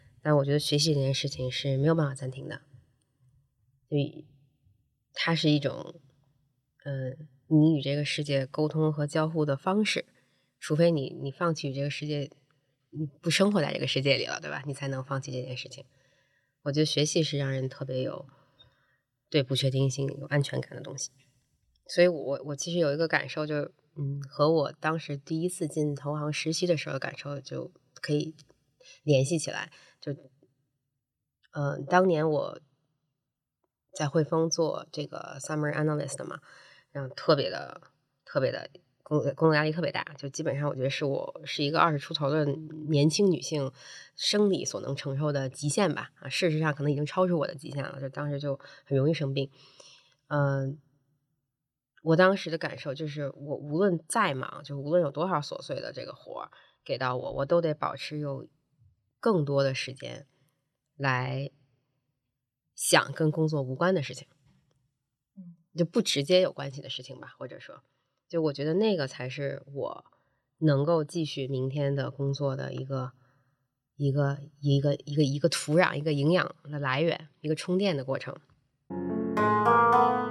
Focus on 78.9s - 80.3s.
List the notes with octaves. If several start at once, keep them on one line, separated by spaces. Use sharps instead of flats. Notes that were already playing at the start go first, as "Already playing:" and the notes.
Already playing: F#2 C#3 F3
A3
A2 G#3
E3 A#3
A3 B3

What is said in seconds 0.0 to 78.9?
但我觉得学习这件事情是没有办法暂停的，所以它是一种，嗯，你与这个世界沟通和交互的方式。除非你你放弃这个世界，你不生活在这个世界里了，对吧？你才能放弃这件事情。我觉得学习是让人特别有对不确定性有安全感的东西。所以我我其实有一个感受，就是嗯，和我当时第一次进投行实习的时候的感受就可以联系起来。就，呃，当年我 在汇丰做这个 summer analyst 嘛，然后特别的特别的工作工作压力特别大，就基本上我觉得是我是一个二十出头的年轻女性生理所能承受的极限吧。啊，事实上可能已经超出我的极限了，就当时就很容易生病。嗯、我当时的感受就是，我无论再忙，就无论有多少琐碎的这个活儿给到我，我都得保持有更多的时间来想跟工作无关的事情，嗯，就不直接有关系的事情吧，或者说，就我觉得那个才是我能够继续明天的工作的一个一个一个一个一个土壤，一个营养的来源，一个充电的过程。